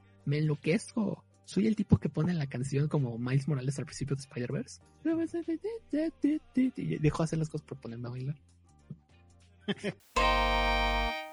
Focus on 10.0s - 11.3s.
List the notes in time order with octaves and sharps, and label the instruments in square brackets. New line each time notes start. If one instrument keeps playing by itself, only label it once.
[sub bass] G1 [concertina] A#3 [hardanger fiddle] D#4 G5 [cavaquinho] C5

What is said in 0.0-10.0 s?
me enloquezco. Soy el tipo que pone la canción como Miles Morales al principio de Spider-Verse. Y dejo hacer las cosas por ponerme a bailar.